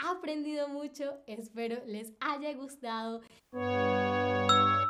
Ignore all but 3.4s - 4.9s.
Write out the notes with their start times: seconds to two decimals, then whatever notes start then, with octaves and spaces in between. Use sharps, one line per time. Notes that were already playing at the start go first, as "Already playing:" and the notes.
3.54 G2 B3 C#5
4.49 E6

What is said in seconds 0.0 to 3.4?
aprendido mucho, espero les haya gustado